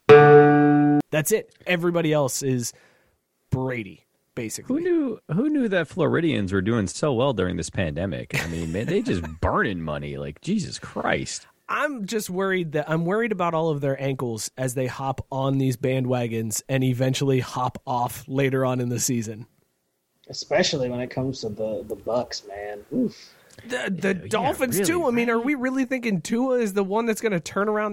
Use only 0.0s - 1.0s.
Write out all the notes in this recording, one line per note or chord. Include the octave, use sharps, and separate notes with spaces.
D3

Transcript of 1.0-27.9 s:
That's it. Everybody else is Brady, basically. Who knew? Who knew that Floridians were doing so well during this pandemic? I mean, man, they just burning money like Jesus Christ. I'm just worried that I'm worried about all of their ankles as they hop on these bandwagons and eventually hop off later on in the season. Especially when it comes to the, the Bucs, man. Oof. The, the Dolphins, really, too. I mean, are we really thinking Tua is the one that's going to turn around